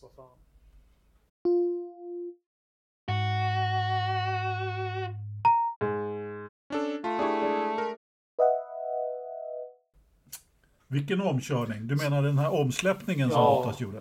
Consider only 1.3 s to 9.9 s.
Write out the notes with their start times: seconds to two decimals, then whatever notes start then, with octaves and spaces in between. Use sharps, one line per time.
1.45 F4
3.09 G#2 F#4
5.45 A#5
5.81 G#2
6.70 C#4 D4 A4
7.04 A3 F4
7.19 D4 E4 G4 G#4 C#6
7.42 G#3 D4
7.78 A#4
8.39 B4 D#5 E5 F#5